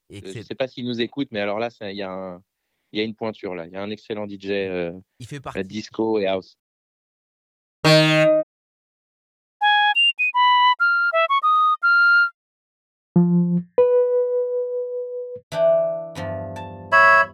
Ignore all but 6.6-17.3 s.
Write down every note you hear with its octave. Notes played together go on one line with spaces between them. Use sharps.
D#3
G#5
F7
D#7
B5
F6
E5
C#6
D#6
F6
F3
B4
E3 D4 G5
E2 G2 F3
A5
C#5 E5 B5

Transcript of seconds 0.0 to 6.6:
Je sais pas s'il nous écoute, mais alors là, il y a un, il y a une pointure là. Il y a un excellent DJ. Euh, il fait partie disco et house.